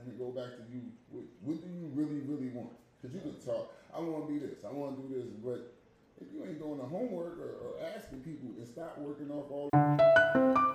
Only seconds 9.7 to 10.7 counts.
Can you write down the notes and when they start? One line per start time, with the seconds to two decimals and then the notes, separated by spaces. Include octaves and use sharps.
9.73 D3
9.99 E5
10.16 F#6
10.35 C4
10.56 D6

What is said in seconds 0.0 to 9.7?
And go back to you. What, what do you really, really want? Because you can talk. I want to be this. I want to do this, but if you ain't doing the homework or, or asking people and stop working off all